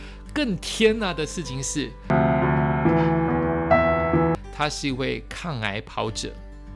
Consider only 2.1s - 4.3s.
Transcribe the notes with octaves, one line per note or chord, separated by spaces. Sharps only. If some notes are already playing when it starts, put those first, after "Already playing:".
Already playing: D2 C3 F3
D2
E3
E2
E2 E5
E3